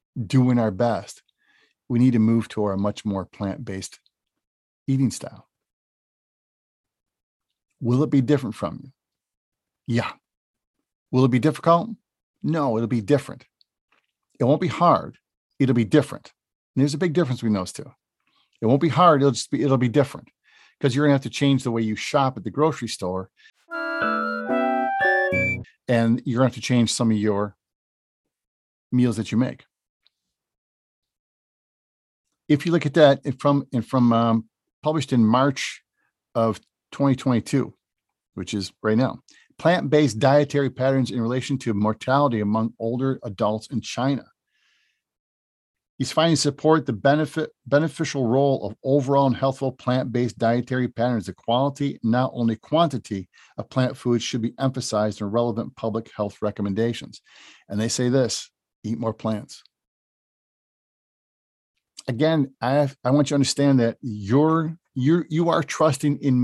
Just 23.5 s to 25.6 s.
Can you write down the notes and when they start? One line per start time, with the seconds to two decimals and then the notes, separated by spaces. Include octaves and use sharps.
23.71 D4 E4 F6
24.02 A3 B4 D5 E6
24.49 B3 C#4 F#4 E5 G5
25.01 F#4 C#5 D5 A6
25.32 F#2 B2 D7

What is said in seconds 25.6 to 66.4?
and you're going to have to change some of your meals that you make if you look at that from and from um, published in March of 2022, which is right now, plant based dietary patterns in relation to mortality among older adults in China. He's finding support the benefit beneficial role of overall and healthful plant-based dietary patterns. The quality, not only quantity, of plant foods should be emphasized in relevant public health recommendations. And they say this: eat more plants. Again, I have, I want you to understand that you're you you are trusting in